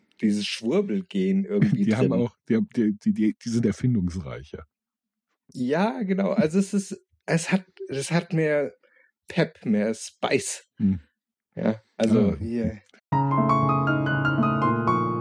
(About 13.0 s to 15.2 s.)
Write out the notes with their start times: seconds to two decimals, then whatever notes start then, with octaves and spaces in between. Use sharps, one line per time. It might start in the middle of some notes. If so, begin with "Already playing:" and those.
13.12 C#3 A#5
13.31 C6
13.38 A3
13.49 C#6
13.62 C#3
13.69 D#6
13.87 D#4 F6
14.06 F#6
14.12 C#3
14.25 F6
14.38 A3
14.43 D#6
14.62 A#2 C6
14.87 F3 C#6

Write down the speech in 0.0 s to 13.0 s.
dieses Schwurbelgehen irgendwie. Die drin. haben auch, die, die, die, die sind erfindungsreicher. Ja, genau. Also es ist, es hat, es hat mehr Pep, mehr Spice. Hm. Ja, also ah, hier,